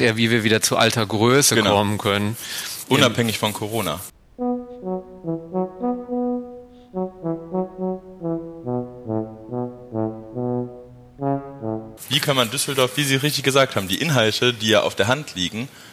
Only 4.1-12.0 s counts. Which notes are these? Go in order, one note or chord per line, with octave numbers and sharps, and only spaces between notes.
B3
F#3
E3
F#3
B3
B3
F#3
E3
F#3
F#3
E3
B2
A2
B2
A2
B2
C#3
A2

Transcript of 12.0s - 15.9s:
Wie kann man Düsseldorf, wie Sie richtig gesagt haben, die Inhalte, die ja auf der Hand liegen,